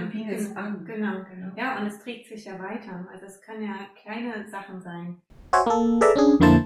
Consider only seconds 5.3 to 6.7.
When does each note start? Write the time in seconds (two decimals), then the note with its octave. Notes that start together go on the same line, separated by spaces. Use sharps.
5.53 F#4 C5 C#5 E5 G#5
5.66 A#3 A4
6.01 G#4 A4 B4 D5 E5 A#5
6.16 C#4 D4 G#4
6.40 F2 D3 A#3 E4 C5 A5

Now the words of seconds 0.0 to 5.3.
Wann fing es an? Genau. genau. Ja, und es trägt sich ja weiter. Also es kann ja kleine Sachen sein.